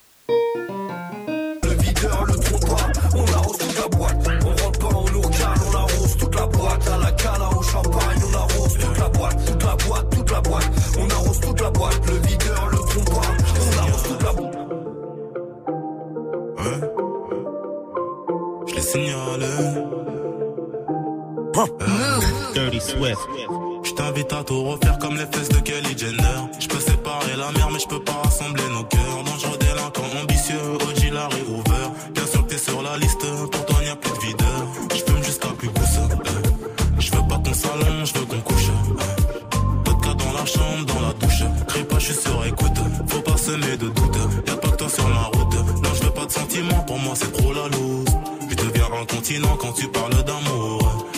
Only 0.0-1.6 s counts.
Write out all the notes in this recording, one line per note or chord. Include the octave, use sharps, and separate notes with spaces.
A#4
F4
G3
F3
G#3
D#4